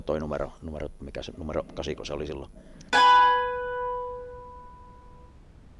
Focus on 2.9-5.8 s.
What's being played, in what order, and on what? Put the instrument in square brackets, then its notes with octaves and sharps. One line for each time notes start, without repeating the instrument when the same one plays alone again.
[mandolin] B4 G#5